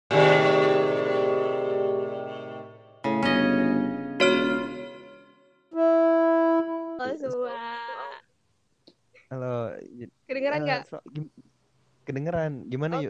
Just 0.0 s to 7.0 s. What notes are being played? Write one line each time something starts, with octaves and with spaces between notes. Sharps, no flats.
A2 C3 D#3 G4 G#4 D5
A2 C#3
G1 C#4 D#5
E1 F4 F#4 C#5 F6
E4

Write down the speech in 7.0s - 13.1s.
semua. Halo, Kedengeran Eh, nggak? so- gim- kedengeran. Gimana yuk?